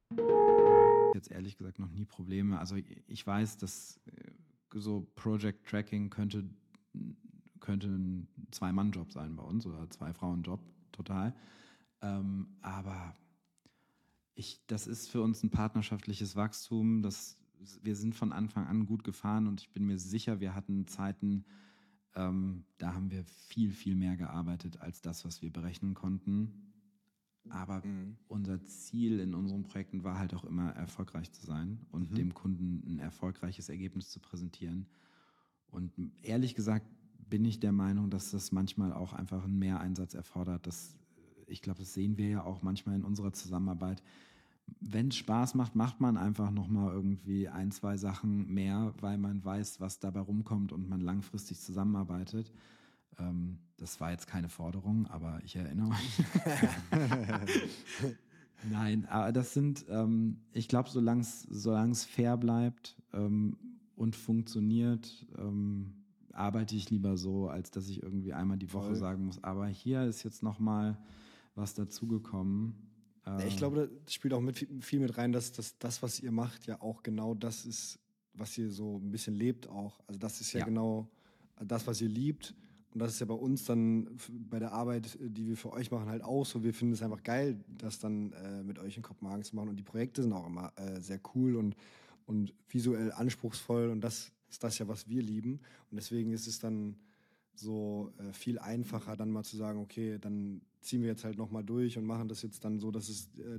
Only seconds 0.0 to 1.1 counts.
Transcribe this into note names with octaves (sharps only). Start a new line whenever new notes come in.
A#3
A#4
D#3 G#4
A#3 A#4
G#4
A#2 A#4